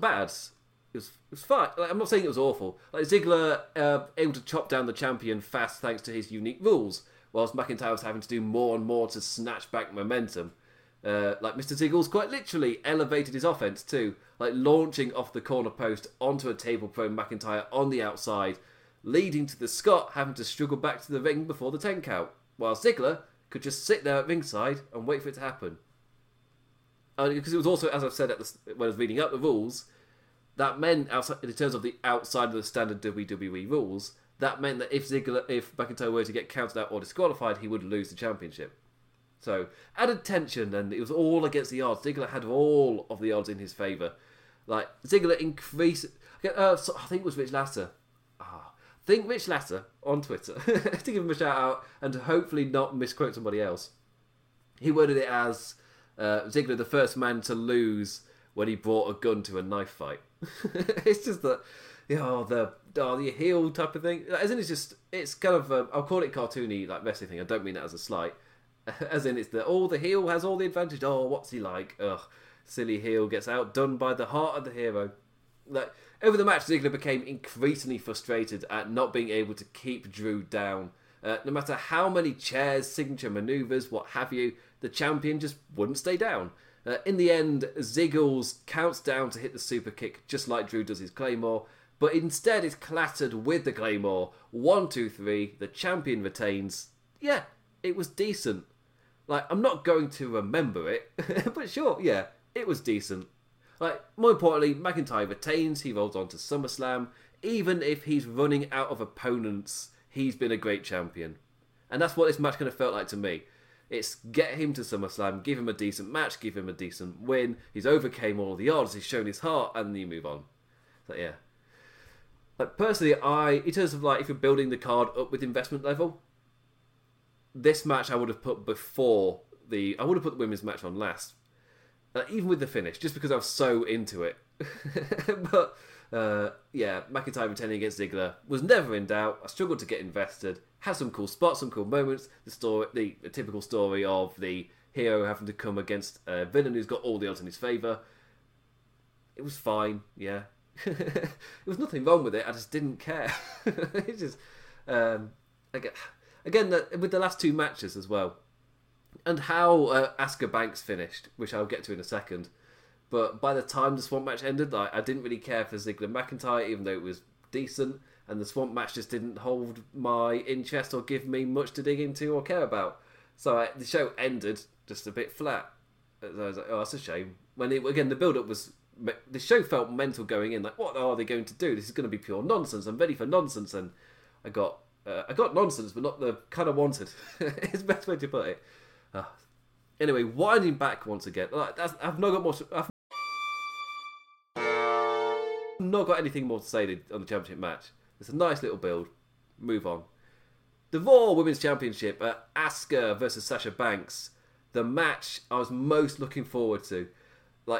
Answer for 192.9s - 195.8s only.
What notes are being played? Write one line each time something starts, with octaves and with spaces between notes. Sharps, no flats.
D6
A#2 A4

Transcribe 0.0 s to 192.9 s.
bad. It was, it was fine. Like, I'm not saying it was awful. Like Ziggler uh, able to chop down the champion fast thanks to his unique rules, whilst McIntyre was having to do more and more to snatch back momentum Uh, like Mr. Ziggles quite literally elevated his offense too, like launching off the corner post onto a table prone McIntyre on the outside, leading to the Scot having to struggle back to the ring before the 10 count, while Ziggler could just sit there at ringside and wait for it to happen. Because it was also, as I've said the, when I was reading up the rules, that meant outside in terms of the outside of the standard WWE rules, that meant that if Ziggler, if McIntyre were to get counted out or disqualified, he would lose the championship. So added tension, and it was all against the odds. Ziggler had all of the odds in his favour. Like Ziggler increased. Uh, so I think it was Rich Latter. Ah, think Rich Latter on Twitter to give him a shout out and to hopefully not misquote somebody else. He worded it as uh, Ziggler the first man to lose when he brought a gun to a knife fight. it's just that, you know, the oh, the heel type of thing. Isn't it just it's kind of um, I'll call it cartoony like wrestling thing. I don't mean that as a slight. As in, it's the oh the heel has all the advantage. Oh, what's he like? Ugh, silly heel gets outdone by the heart of the hero. Like over the match, Ziggler became increasingly frustrated at not being able to keep Drew down. Uh, no matter how many chairs, signature maneuvers, what have you, the champion just wouldn't stay down. Uh, in the end, Ziggles counts down to hit the super kick just like Drew does his Claymore, but instead is clattered with the Claymore. One, two, three. The champion retains. Yeah, it was decent. Like, I'm not going to remember it, but sure, yeah, it was decent. Like, more importantly, McIntyre retains, he rolls on to SummerSlam. Even if he's running out of opponents, he's been a great champion. And that's what this match kind of felt like to me. It's get him to SummerSlam, give him a decent match, give him a decent win. He's overcame all the odds, he's shown his heart, and you move on. So yeah. Like personally, I in terms of like if you're building the card up with investment level, this match I would have put before the I would have put the women's match on last, uh, even with the finish, just because I was so into it. but uh, yeah, McIntyre retaining against Ziggler was never in doubt. I struggled to get invested. Had some cool spots, some cool moments. The story, the, the typical story of the hero having to come against a villain who's got all the odds in his favour. It was fine, yeah. there was nothing wrong with it. I just didn't care. it's just um, again, again the, with the last two matches as well, and how uh, Asuka Banks finished, which I'll get to in a second. But by the time the Swamp match ended, I didn't really care for Ziggler McIntyre, even though it was decent, and the Swamp match just didn't hold my interest or give me much to dig into or care about. So I, the show ended just a bit flat. So I was like, oh, that's a shame. When it, again the build up was the show felt mental going in. Like, what are they going to do? This is going to be pure nonsense. I'm ready for nonsense, and I got uh, I got nonsense, but not the kind I wanted. it's the best way to put it. Uh, anyway, winding back once again. Like, I've not got more. I've